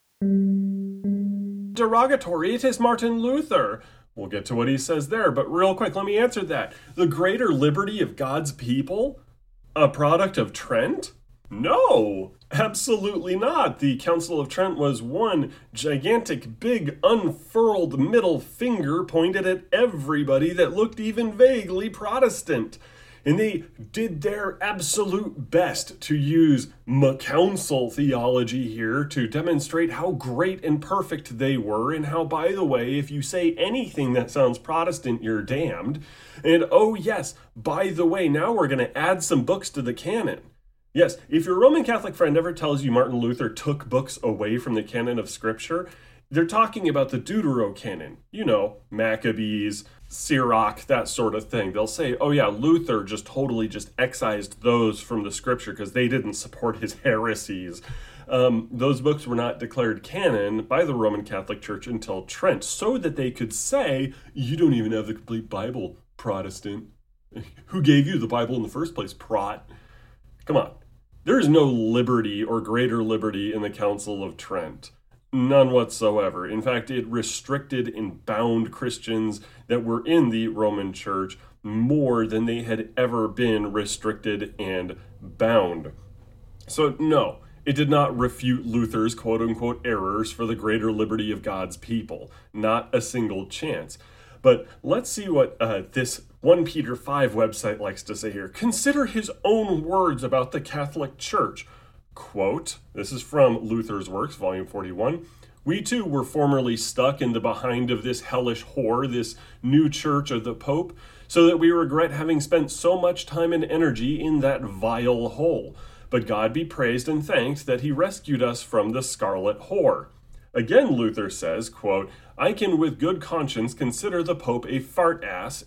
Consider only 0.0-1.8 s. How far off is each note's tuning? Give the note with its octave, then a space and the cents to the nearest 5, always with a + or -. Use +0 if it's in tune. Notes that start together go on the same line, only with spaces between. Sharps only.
G3 -5
G3 +40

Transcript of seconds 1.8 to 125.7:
derogatory, it is Martin Luther. We'll get to what he says there, but real quick, let me answer that. The greater liberty of God's people? A product of Trent? No, absolutely not. The Council of Trent was one gigantic, big, unfurled middle finger pointed at everybody that looked even vaguely Protestant and they did their absolute best to use McCouncil theology here to demonstrate how great and perfect they were, and how, by the way, if you say anything that sounds Protestant, you're damned. And oh, yes, by the way, now we're going to add some books to the canon. Yes, if your Roman Catholic friend ever tells you Martin Luther took books away from the canon of Scripture, they're talking about the Deuterocanon, you know, Maccabees, Sirach, that sort of thing. They'll say, oh yeah, Luther just totally just excised those from the scripture because they didn't support his heresies. Um, those books were not declared canon by the Roman Catholic Church until Trent, so that they could say, you don't even have the complete Bible, Protestant. Who gave you the Bible in the first place, Prot? Come on. There is no liberty or greater liberty in the Council of Trent. None whatsoever. In fact, it restricted and bound Christians that were in the Roman Church more than they had ever been restricted and bound. So, no, it did not refute Luther's quote unquote errors for the greater liberty of God's people. Not a single chance. But let's see what uh, this 1 Peter 5 website likes to say here. Consider his own words about the Catholic Church. Quote, this is from Luther's Works, volume 41. We too were formerly stuck in the behind of this hellish whore, this new church of the Pope, so that we regret having spent so much time and energy in that vile hole. But God be praised and thanked that he rescued us from the scarlet whore. Again, Luther says, quote, I can with good conscience consider the Pope a fart ass